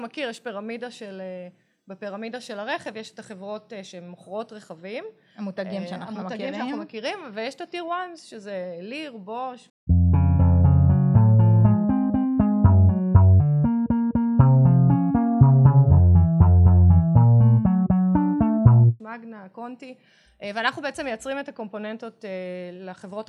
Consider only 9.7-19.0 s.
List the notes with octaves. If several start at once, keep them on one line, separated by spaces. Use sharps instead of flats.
F2
C#3
F2
C#3
F#3
A2
F3
G#3
C4
C4
G#3
F#2
F#3
F#2
D3
A#3
A#3
A#3
C3
F3
C#4
A#3
C3
C#3
F2
E3
F2
F2
E3
A#2
A3
F#3
F#3
D4
A3
A#2